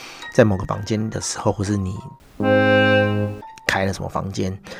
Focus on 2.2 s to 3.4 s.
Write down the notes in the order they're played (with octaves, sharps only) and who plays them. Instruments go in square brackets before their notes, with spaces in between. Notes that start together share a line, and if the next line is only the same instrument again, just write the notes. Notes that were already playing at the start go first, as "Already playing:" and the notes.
[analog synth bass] G#2 [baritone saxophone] C4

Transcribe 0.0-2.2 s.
在某个房间的时候，或是你